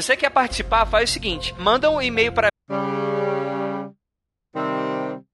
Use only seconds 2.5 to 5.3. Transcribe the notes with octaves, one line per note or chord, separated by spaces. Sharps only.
C#3 G3
C3 D#3 G3 C4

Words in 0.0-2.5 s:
você quer participar, faz o seguinte: manda um e-mail pra